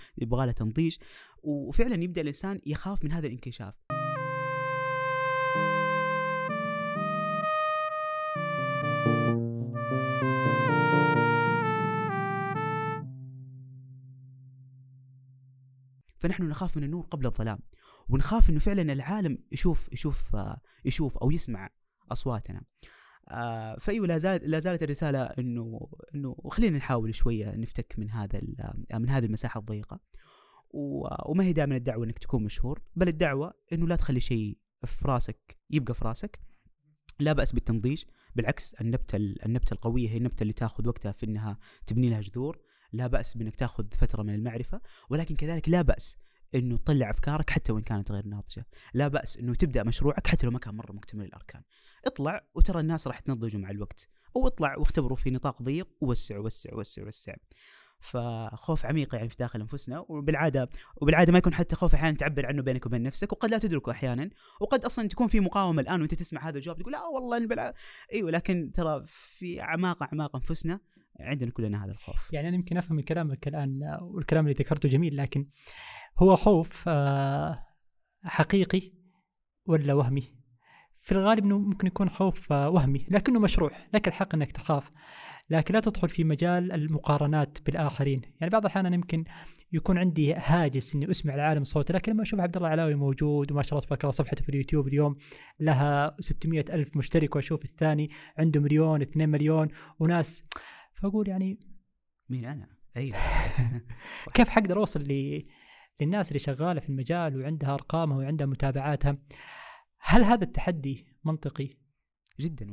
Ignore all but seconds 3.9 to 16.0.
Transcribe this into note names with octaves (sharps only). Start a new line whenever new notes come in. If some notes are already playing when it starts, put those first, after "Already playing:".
Already playing: C3 D#3 D#5
C5
D#3 G3
F3 A3 D5
D#3 G3 D#5
D#5
D#5
D3 F3 D5
C3
A#2 D3 D5
A#2 D3
A#2
C3
D5
C3
C3 C5
A#2 D3
D3 F3 A#4
D3 F3
A#2 D3 A#4
F3 A3
A4
D#3 G3
G4
A#2 D3 A4
C3